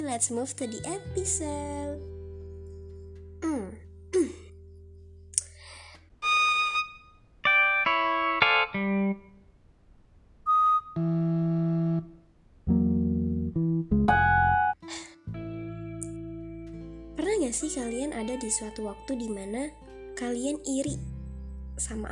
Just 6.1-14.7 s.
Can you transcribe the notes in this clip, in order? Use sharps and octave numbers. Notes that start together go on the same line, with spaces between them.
D#6
D5 G5
E4 C#5
A4 C5 D5 F5 G#5
G3
D#6
E3
E2 F#3 A#3
E3
C#2 G#3
F1 F#5 G#5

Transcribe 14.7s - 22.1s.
Pernah gak sih kalian ada di suatu waktu di mana kalian iri sama